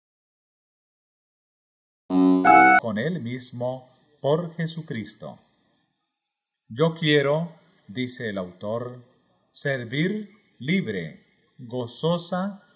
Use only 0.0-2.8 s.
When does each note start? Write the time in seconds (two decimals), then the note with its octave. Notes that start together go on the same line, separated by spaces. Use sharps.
2.10 F#2
2.45 C2 F5 F#5 G#5 E6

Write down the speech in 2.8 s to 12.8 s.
con él mismo por Jesucristo. Yo quiero, dice el autor, servir libre, gozosa